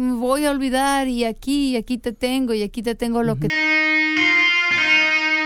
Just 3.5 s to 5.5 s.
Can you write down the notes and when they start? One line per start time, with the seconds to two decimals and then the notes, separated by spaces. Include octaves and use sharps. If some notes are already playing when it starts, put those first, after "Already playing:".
Already playing: D#4
4.16 F4
4.71 F4
4.78 D#4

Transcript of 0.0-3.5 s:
voy a olvidar y aquí, y aquí te tengo y aquí te tengo lo que